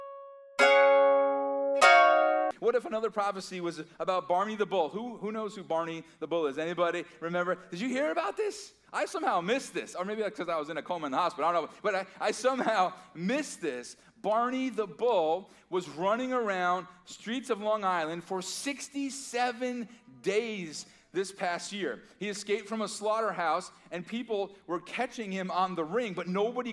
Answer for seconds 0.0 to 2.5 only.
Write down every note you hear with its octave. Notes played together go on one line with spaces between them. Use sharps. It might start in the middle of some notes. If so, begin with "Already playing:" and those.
Already playing: C#5
C#4 G#4 C#5 F#5
D#4 F#4 C#5 F5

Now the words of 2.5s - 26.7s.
What if another prophecy was about Barney the Bull? Who, who knows who Barney the Bull is? Anybody remember? Did you hear about this? I somehow missed this, or maybe because I was in a coma in the hospital. I don't know, but I, I somehow missed this. Barney the Bull was running around streets of Long Island for 67 days this past year. He escaped from a slaughterhouse, and people were catching him on the ring, but nobody